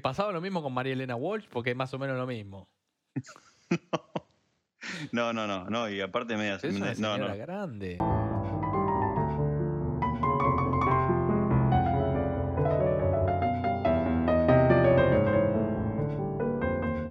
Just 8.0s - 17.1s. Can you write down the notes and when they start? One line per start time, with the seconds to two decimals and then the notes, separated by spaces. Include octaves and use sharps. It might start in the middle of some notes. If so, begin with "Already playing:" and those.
Already playing: A1 G#2 E3 G5 A5
8.10 A1
8.31 G2
8.52 D#3
8.63 B5
8.73 G3 C6
8.88 A#5
8.95 G#1
9.02 A5
9.16 D2 A#5
9.38 D3
9.59 F3
9.81 E1
10.02 D#2 B5
10.23 C#3 C6
10.40 C#6
10.44 F1 C6
10.58 C#6
10.65 F1
10.73 C6
10.81 C#6
10.86 C3 C6
11.09 F3
11.29 G#3
11.50 C2
11.71 F2 F#5
11.86 F5
11.93 C#3
12.00 E5
12.14 F1 D5
12.36 F1
12.57 D3 B4
12.65 E5
12.71 D#5
12.78 F#3 C#5
12.86 D5
12.99 F#2 C#5
13.13 E5
13.21 F#2
13.28 F5
13.41 B2 F5
13.64 G3 F5
13.85 E2 E5
14.06 E2
14.27 E2 D#5
14.48 C3 D#5
14.69 F3 D5
14.84 C#5
14.91 F#1
14.98 C5
15.12 G#2 C#5
15.26 C5
15.33 E3 C#5
15.54 A3
15.76 A1
15.98 D3
16.18 G3
16.40 A#3 B4
16.61 F2 C5
16.82 D#2 C5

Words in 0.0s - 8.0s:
pasaba lo mismo con María Elena Walsh? Porque es más o menos lo mismo. no. No, no, no, no, y aparte me Es una señora grande,